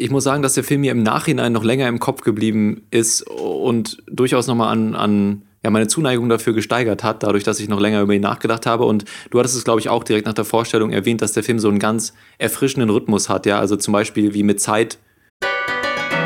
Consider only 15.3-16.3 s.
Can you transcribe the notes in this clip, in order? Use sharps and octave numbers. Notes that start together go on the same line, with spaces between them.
G4 B4 C#5 D5 G5
B3 G4
C#5 D5 G#5
F#5 G#5
E3 F#3 B3 C#4 G#4 E5